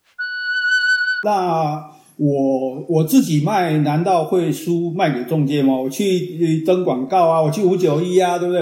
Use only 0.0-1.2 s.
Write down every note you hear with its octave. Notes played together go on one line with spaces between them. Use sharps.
F#6